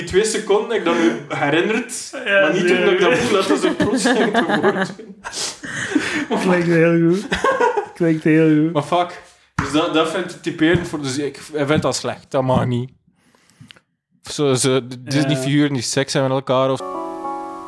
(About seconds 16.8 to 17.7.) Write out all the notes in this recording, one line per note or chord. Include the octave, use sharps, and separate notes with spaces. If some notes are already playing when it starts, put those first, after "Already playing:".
Already playing: F#3 C#4 D5
E4
C#4